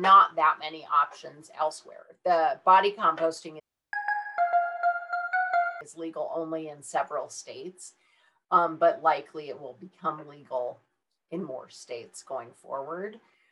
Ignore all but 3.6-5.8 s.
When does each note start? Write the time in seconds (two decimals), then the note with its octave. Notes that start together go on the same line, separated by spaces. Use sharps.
3.93 G#5
4.08 G#5
4.38 F5
4.53 F5
4.83 F5
5.13 F5
5.33 F#5
5.53 F5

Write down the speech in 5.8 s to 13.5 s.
is legal only in several states, um, but likely it will become legal in more states going forward.